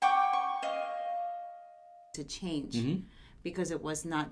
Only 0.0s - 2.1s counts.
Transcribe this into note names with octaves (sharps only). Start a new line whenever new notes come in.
F#5 G5 C#6 D6
C#6
D#5 F5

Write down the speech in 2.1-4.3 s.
to change Mm-hmm. because it was not